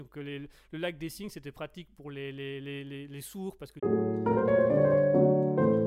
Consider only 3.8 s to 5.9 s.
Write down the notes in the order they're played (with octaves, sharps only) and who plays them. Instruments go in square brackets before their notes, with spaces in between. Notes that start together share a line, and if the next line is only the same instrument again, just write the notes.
[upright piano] A2 F#3 A3 G#4
A#2 F#3 A3 A#4
C5
C#5
C5
D3 G3 D5
C#5
C5
C#5
D3 F#3 A3
A2 E3 A3 C5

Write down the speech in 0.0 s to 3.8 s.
Donc, les- le lac des signes, c'était pratique pour les, les, les, sourds, parce que